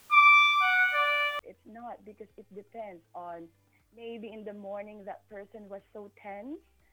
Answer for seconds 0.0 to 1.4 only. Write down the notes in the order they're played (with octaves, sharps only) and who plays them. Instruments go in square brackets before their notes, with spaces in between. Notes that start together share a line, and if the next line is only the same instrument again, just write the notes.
[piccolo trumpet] D6
F#5
D5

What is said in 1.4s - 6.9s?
It's not because it depends on maybe in the morning that person was so tense